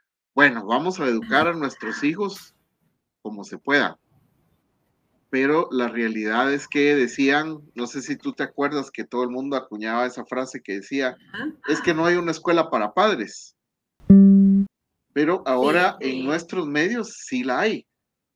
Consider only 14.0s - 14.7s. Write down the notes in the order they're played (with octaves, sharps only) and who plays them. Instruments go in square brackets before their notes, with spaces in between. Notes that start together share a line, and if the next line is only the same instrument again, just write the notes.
[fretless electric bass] G3